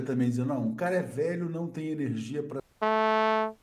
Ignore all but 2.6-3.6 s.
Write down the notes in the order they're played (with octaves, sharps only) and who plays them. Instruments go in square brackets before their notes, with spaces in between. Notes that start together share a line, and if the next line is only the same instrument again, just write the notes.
[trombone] A3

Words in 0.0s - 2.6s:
também, dizendo, não, o cara é velho, não tem energia para